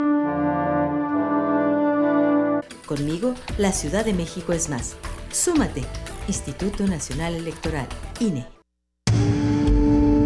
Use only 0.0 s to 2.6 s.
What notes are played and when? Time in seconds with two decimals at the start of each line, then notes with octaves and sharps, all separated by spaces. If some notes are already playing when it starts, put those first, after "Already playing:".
Already playing: D4
0.21 E2 D3 F3
1.09 G#2 E3
1.95 A2 E3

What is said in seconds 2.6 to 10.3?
Conmigo, la Ciudad de México es más. Súmate. Instituto Nacional Electoral, INE.